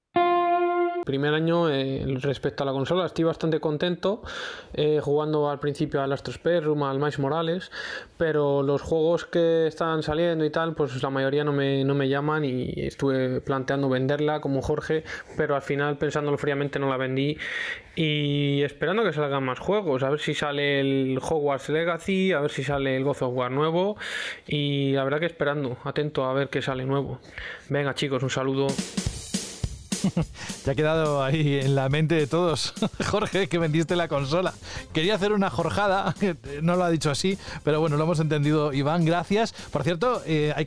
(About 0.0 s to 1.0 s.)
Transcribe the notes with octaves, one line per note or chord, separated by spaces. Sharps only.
F4